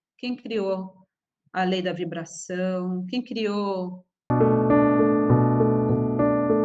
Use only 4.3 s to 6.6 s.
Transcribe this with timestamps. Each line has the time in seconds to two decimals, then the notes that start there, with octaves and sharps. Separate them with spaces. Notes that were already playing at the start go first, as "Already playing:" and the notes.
Already playing: B2 D4
4.40 A3
4.70 D4
4.99 A3
5.30 B2
5.60 A3
5.89 B2
6.19 D4
6.50 A3